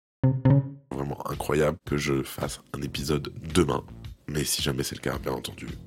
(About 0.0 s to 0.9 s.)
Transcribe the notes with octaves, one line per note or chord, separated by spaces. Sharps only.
C3
C3
C#3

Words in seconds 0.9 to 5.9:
vraiment incroyables, que je fasse un épisode demain. Mais si jamais c'est le cas, bien entendu,